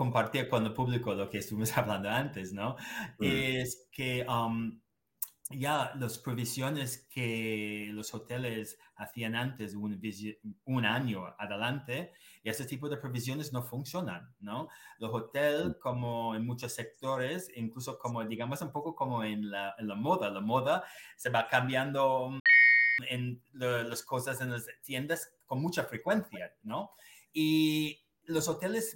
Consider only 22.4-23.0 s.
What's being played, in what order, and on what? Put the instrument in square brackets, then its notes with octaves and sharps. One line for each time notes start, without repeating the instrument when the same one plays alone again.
[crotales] A#6
C#7
C7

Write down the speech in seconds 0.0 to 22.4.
compartir con el público lo que estuvimos hablando antes, ¿no? Mm. Es que um, ya las provisiones que los hoteles hacían antes, un, un, año adelante, y ese tipo de provisiones no funcionan, ¿no? Los hoteles, como en muchos sectores, incluso como, digamos, un poco como en la, en la moda, la moda se va cambiando